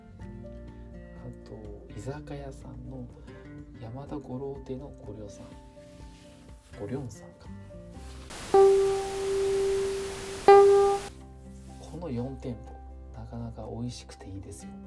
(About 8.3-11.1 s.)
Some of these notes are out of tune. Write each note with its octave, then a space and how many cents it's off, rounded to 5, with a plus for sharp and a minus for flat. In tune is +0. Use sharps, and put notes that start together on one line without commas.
G4 -5
G4 +30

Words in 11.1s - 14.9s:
この4店舗 なかなか美味しくていいですよ。